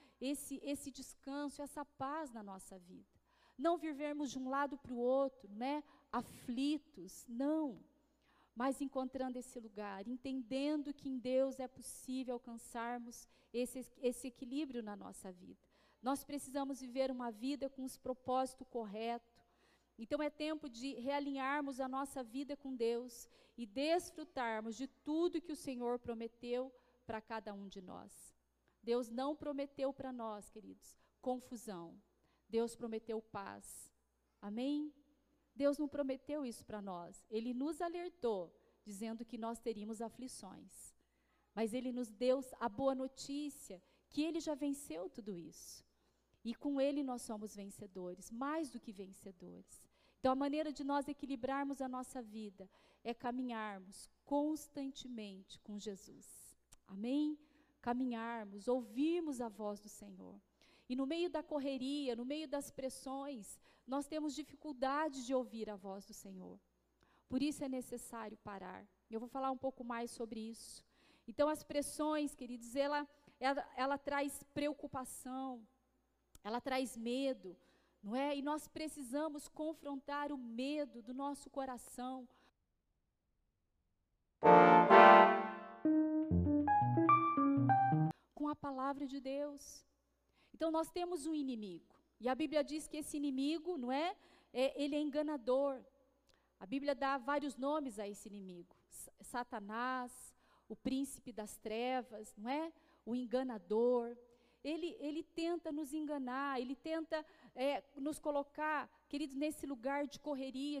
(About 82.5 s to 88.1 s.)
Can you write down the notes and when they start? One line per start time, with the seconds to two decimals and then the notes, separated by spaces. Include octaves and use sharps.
84.44 D#2 F3 A#3 D4 A4
84.90 G3 A3 A#3 F4 G4
85.85 D#4
86.31 F2
86.46 D4
86.68 G#5
86.81 B2
86.97 E4
87.09 D6
87.37 C#4
87.57 B2
87.69 G5
87.92 D#3